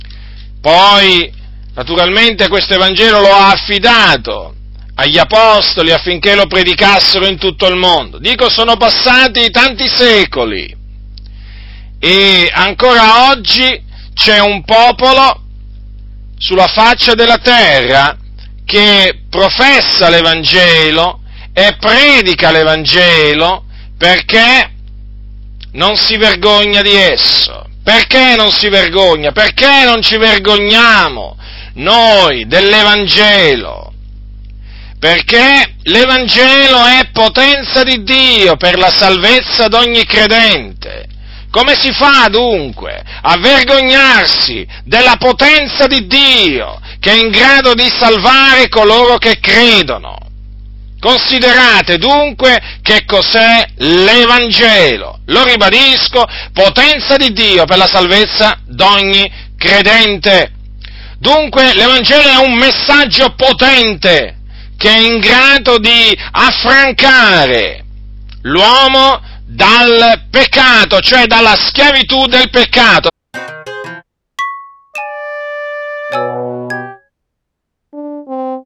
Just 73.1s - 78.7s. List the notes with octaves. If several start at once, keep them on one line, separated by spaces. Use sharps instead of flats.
C4 D#4 F#4 B4
D#3
G#4 C5
E3 F3
C#6 B6
D5 G#5 D#7 E7
B2 C#5 G#5 E6
G4 G#6
D4
C4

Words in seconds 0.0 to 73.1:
poi naturalmente questo Evangelo lo ha affidato agli apostoli affinché lo predicassero in tutto il mondo. Dico, sono passati tanti secoli e ancora oggi c'è un popolo sulla faccia della terra che professa l'Evangelo e predica l'Evangelo perché non si vergogna di esso. Perché non si vergogna? Perché non ci vergogniamo noi dell'Evangelo? Perché l'Evangelo è potenza di Dio per la salvezza d'ogni credente. Come si fa dunque a vergognarsi della potenza di Dio che è in grado di salvare coloro che credono? Considerate dunque che cos'è l'Evangelo. Lo ribadisco, potenza di Dio per la salvezza d'ogni credente. Dunque l'Evangelo è un messaggio potente che è in grado di affrancare l'uomo dal peccato, cioè dalla schiavitù del peccato.